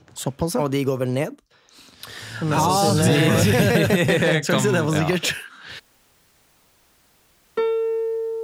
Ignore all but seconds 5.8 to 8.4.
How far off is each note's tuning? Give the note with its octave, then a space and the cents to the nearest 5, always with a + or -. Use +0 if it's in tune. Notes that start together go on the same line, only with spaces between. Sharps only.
A4 +45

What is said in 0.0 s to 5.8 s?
Såpass, ja. Og de går vel ned? Ja, det, det, ikke si det for sikkert.